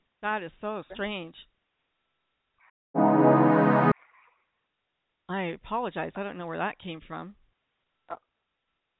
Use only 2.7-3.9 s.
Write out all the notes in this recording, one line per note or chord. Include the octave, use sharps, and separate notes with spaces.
C#3 E3 G#3 B3 D#4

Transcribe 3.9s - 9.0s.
I apologize. I don't know where that came from. Oh.